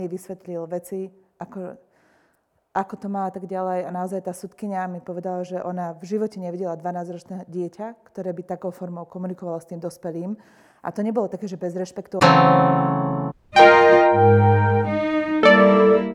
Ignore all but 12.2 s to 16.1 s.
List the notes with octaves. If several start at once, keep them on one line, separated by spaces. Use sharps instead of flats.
C#3 E3 F#3 A3 C4
F4 A#4 D#5 G5
G#2
D#4
G3 A#3 E4 A4 D5